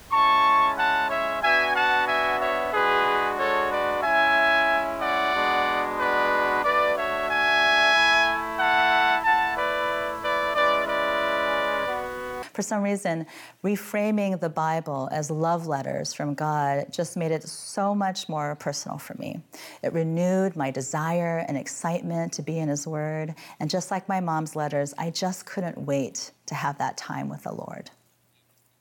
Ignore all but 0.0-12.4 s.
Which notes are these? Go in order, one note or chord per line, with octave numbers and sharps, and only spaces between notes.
G#3 C#4 E4 A5 C#6
F#5 A5
C#5 E5
B3 D4 F#4 E5 G#5
F#5 A5
E5 G#5
C#5 E5
G#3 D4 F#4 G#4 B4
A4 C#5
B4 D5
G#3 C#4 E4 E5 G#5
D5 F#5
G#3 B3 D4 F#4
B4 D5
A3 D4 F#4 B4 D5
C#5 E5
E5 G#5
A3 E4
F#5 A5
A3 E4 F#5 A5
B4 D5
B4 D5
G#3 C#4 E4 B4 D5
B4 D5
B3 F#4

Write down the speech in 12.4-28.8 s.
For some reason, reframing the Bible as love letters from God just made it so much more personal for me. It renewed my desire and excitement to be in His Word. And just like my mom's letters, I just couldn't wait to have that time with the Lord.